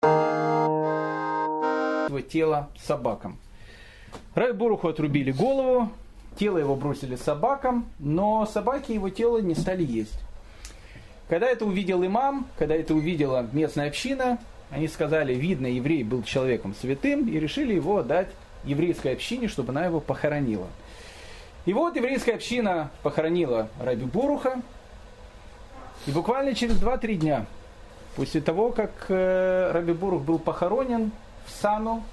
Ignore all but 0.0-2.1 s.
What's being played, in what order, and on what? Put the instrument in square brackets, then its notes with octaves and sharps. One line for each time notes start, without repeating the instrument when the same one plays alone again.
[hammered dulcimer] D#3 [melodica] A#3 G#4 F5
[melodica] D#4 G#4 C5
C4 D#4 A#4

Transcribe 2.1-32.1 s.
его тело собакам. Райбуруху отрубили голову, тело его бросили собакам, но собаки его тело не стали есть. Когда это увидел имам, когда это увидела местная община, они сказали, видно, еврей был человеком святым, и решили его отдать еврейской общине, чтобы она его похоронила. И вот еврейская община похоронила Раби Буруха, и буквально через 2-3 дня после того, как э, Раби Бурух был похоронен, в Сану